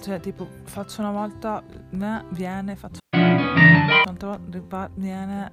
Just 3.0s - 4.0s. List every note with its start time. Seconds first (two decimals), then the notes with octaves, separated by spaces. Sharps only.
3.13 B1 F3 C#4 D4 E4 F#5
3.38 D#2 B3 C#4
3.55 C#2 F#2 E3 D4 A#4 A#5
3.72 D3 F#3 A5
3.88 A#4 D#5 G5 B5 C6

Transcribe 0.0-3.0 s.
cioè tipo faccio una volta, né, viene, faccio